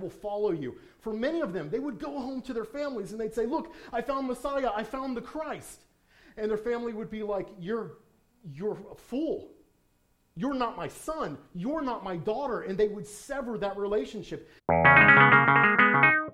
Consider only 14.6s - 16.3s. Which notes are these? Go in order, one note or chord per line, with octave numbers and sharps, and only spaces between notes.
E2
C#3 C#4
G#3 D#4
C#4
C#3 B3
C#3 A#3
C#3
A#3
G#3
G#3 B3
C#3
D#4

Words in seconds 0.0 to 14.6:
will follow you. For many of them, they would go home to their families and they'd say, Look, I found Messiah. I found the Christ. And their family would be like, You're, you're a fool. You're not my son. You're not my daughter. And they would sever that relationship.